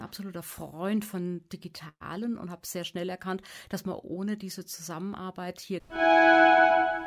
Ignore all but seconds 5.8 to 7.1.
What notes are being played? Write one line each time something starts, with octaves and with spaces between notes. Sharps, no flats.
E4 F#5 G#5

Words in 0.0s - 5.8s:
absoluter Freund von Digitalen und habe sehr schnell erkannt, dass man ohne diese Zusammenarbeit hier